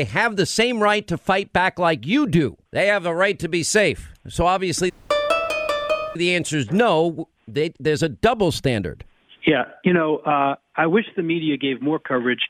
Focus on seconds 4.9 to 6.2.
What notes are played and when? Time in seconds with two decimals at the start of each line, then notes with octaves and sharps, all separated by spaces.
5.10 D5
5.30 E5
5.50 D#5
5.69 D5
5.89 D#5